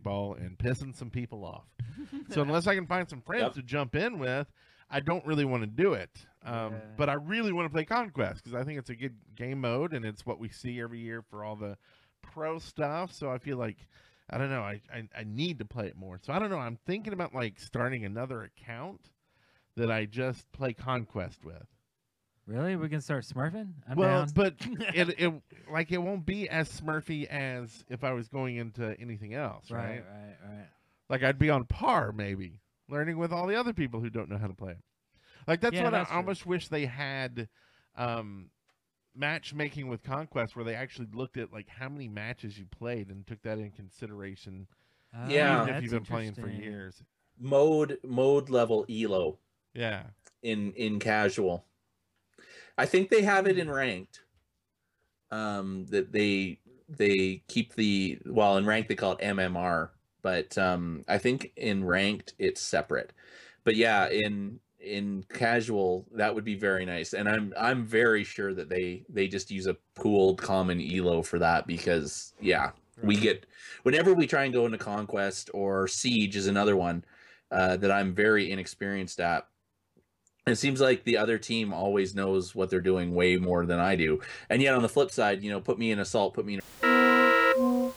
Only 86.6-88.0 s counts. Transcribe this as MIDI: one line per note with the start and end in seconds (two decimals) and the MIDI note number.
86.83 87.29 59
86.83 87.52 64
86.83 87.52 70
86.83 87.91 72
87.56 87.86 59